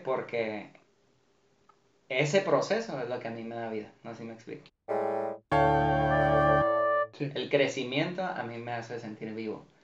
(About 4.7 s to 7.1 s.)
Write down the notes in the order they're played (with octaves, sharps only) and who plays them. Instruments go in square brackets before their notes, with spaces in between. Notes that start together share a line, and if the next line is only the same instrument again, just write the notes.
[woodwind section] A2 G3 G#3
[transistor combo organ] D2 G5 [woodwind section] A2 [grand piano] C#5 F5 A5
[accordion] D5